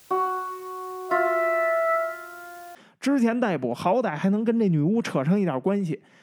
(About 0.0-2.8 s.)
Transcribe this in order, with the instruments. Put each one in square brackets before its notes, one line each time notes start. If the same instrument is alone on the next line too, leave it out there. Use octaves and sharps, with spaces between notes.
[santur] F#4
[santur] F4 [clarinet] E5